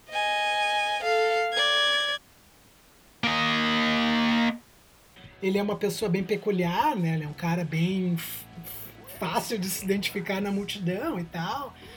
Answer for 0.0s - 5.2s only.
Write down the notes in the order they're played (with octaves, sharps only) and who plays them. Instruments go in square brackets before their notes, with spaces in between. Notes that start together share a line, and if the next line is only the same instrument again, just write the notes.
[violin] D#5 G#5
A4 F5
D5 G#6
[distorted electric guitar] A#3 D#5